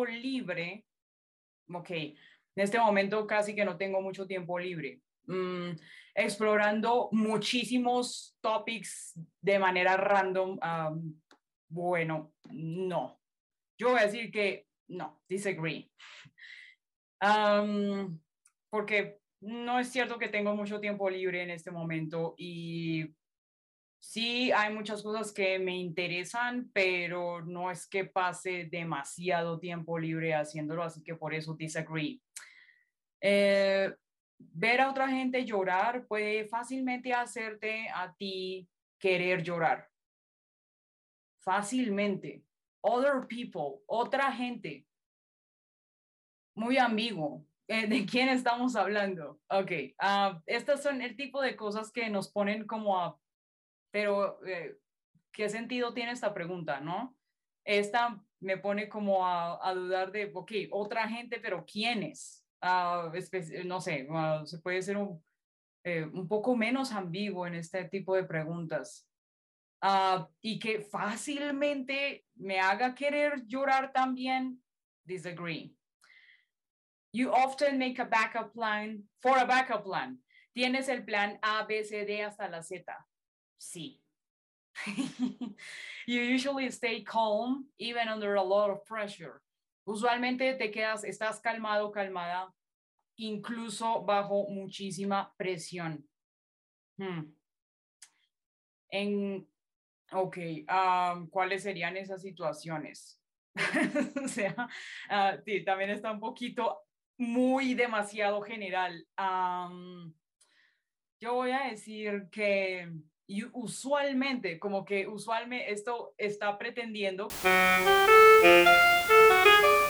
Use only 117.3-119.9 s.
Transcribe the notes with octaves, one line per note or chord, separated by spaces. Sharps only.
F#3
G4
A4
F3
F5
A4
F#4
G#4
D5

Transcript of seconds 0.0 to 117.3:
libre ok, en este momento casi que no tengo mucho tiempo libre. Mm, explorando muchísimos topics de manera random. Bueno, no. Yo voy a decir que no, disagree. porque no es cierto que tengo mucho tiempo libre en este momento y Sí, hay muchas cosas que me interesan, pero no es que pase demasiado tiempo libre haciéndolo, así que por eso disagree. Eh, ver a otra gente llorar puede fácilmente hacerte a ti querer llorar. Fácilmente. Other people, otra gente. Muy ambiguo. Eh, ¿De quién estamos hablando? Ok, uh, estas son el tipo de cosas que nos ponen como a pero, eh, ¿qué sentido tiene esta pregunta, no? Esta me pone como a, dudar de, ok, otra gente, pero ¿quiénes? Uh, no sé, ah, se puede ser un, eh, un, poco menos ambiguo en este tipo de preguntas. Uh, y que fácilmente me haga querer llorar también, disagree. You often make a backup plan for a backup plan. Tienes el plan A, B, C, D hasta la Z. Sí. you usually stay calm even under a lot of pressure. Usualmente te quedas, estás calmado, calmada, incluso bajo muchísima presión. Hmm. En, ok, um, ¿cuáles serían esas situaciones? o sea, uh, sí, también está un poquito muy demasiado general. Um, yo voy a decir que usualmente, como que usualmente esto está pretendiendo